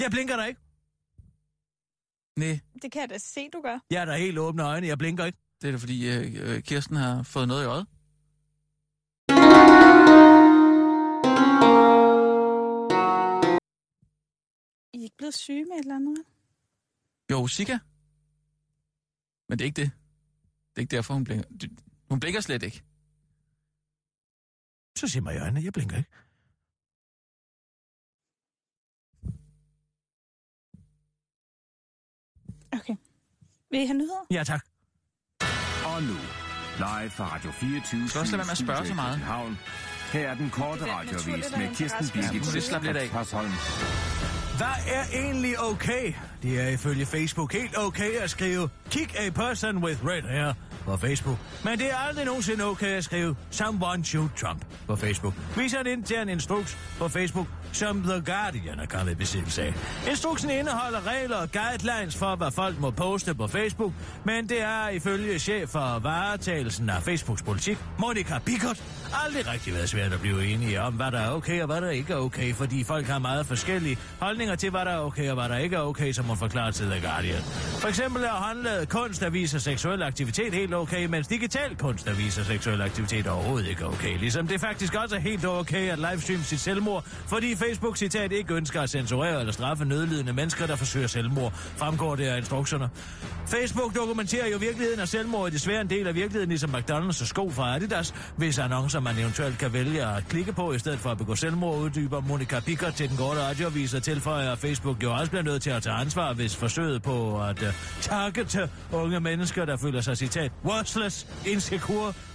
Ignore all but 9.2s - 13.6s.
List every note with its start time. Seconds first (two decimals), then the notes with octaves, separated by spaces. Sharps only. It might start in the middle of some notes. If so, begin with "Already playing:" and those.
9.29 C#4
9.37 F4
9.42 D#4
9.50 F4 F#4
9.68 F#4
9.81 F4
10.07 D#4
11.24 C4
11.36 C#4
11.61 A#3
12.90 F#3
13.42 F3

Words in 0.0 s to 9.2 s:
Jeg blinker da ikke. Nej, Det kan jeg da se, du gør. Jeg er da helt åbne øjne. Jeg blinker ikke. det er da fordi øh, øh, Kirsten har fået noget i øjet.